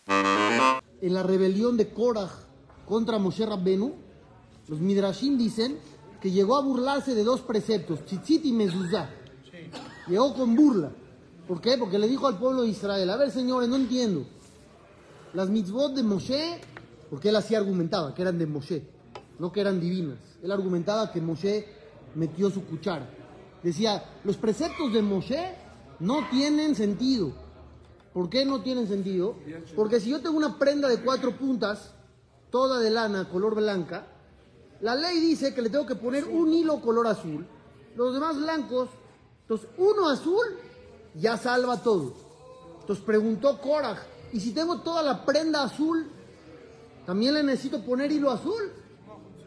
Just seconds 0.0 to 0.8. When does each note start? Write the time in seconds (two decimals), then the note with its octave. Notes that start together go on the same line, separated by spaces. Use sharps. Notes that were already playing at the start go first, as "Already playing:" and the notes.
0.09 G2
0.23 G2
0.36 G#2
0.49 A#2
0.59 C3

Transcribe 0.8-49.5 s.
en la rebelión de Korah contra Moshe Rabbenu? Los midrashim dicen que llegó a burlarse de dos preceptos, tzitzit y mezuzah. Llegó con burla. ¿Por qué? Porque le dijo al pueblo de Israel, a ver señores, no entiendo. Las mitzvot de Moshe, porque él así argumentaba, que eran de Moshe, no que eran divinas. Él argumentaba que Moshe metió su cuchara. Decía, los preceptos de Moshe no tienen sentido. ¿Por qué no tienen sentido? Porque si yo tengo una prenda de cuatro puntas, toda de lana, color blanca, la ley dice que le tengo que poner un hilo color azul, los demás blancos, entonces uno azul ya salva todo. Entonces preguntó Korah, ¿y si tengo toda la prenda azul, también le necesito poner hilo azul?